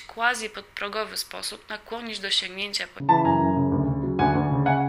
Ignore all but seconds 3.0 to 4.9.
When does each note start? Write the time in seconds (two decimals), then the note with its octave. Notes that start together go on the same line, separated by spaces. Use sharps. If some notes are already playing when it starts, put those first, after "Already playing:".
Already playing: C#3
3.09 E3 A5 B5
3.24 F#2 G#5 A#5
3.41 F#2
3.56 C#3
3.72 D2
3.88 C#3
4.03 F#3
4.19 D2 F#5 G#5
4.35 D2
4.51 C#3
4.66 F#5 G#5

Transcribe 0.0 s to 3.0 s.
quasi podprogowy sposób nakłonić do sięgnięcia po